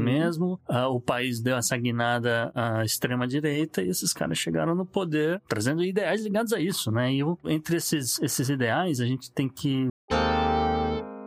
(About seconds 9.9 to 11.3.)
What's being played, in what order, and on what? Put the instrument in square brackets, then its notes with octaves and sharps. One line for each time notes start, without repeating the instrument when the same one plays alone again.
[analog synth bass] D#2 [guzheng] G#3 A#3 C4 [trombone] G4 [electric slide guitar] A4